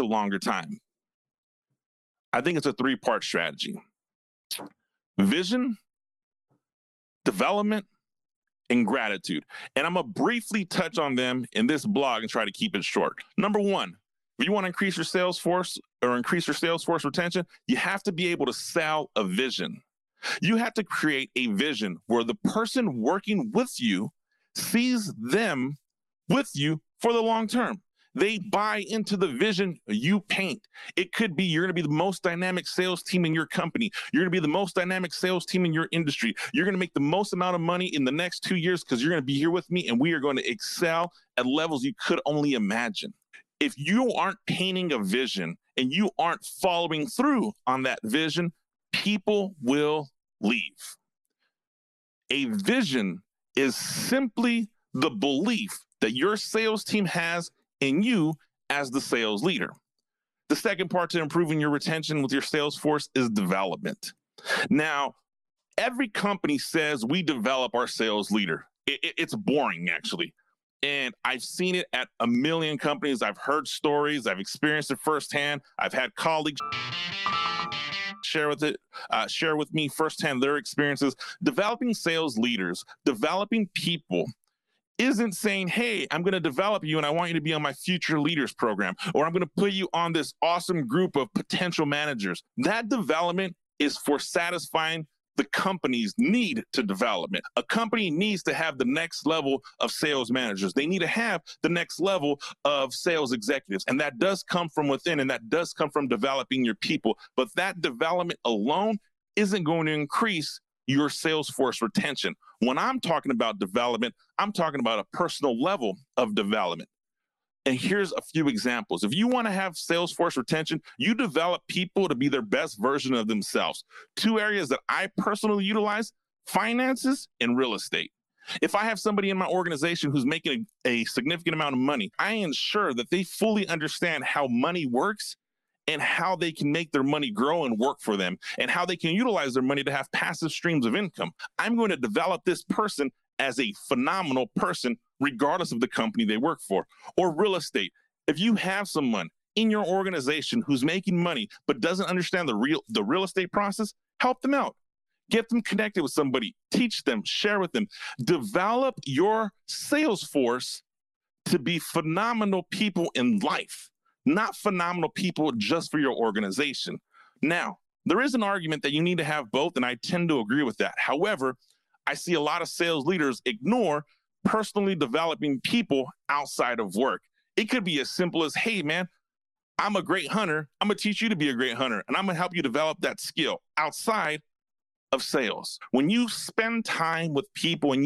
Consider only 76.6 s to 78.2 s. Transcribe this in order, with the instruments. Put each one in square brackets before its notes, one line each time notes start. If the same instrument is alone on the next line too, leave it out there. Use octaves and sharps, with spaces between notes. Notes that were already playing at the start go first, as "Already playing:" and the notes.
Already playing: [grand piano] D6 E6
[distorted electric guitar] B2
F3
G3
[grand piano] D6
[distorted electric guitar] F3 [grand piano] E6
[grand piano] D6
D6
[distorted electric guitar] D3
G3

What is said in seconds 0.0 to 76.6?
longer time? I think it's a three part strategy vision, development, and gratitude. And I'm to briefly touch on them in this blog and try to keep it short. Number one, if you want to increase your sales force or increase your sales force retention, you have to be able to sell a vision. You have to create a vision where the person working with you sees them with you for the long term. They buy into the vision you paint. It could be you're going to be the most dynamic sales team in your company. You're going to be the most dynamic sales team in your industry. You're going to make the most amount of money in the next two years because you're going to be here with me and we are going to excel at levels you could only imagine. If you aren't painting a vision and you aren't following through on that vision, people will leave. A vision is simply the belief that your sales team has in you as the sales leader. The second part to improving your retention with your sales force is development. Now, every company says we develop our sales leader. It, it, it's boring, actually. And I've seen it at a million companies. I've heard stories. I've experienced it firsthand. I've had colleagues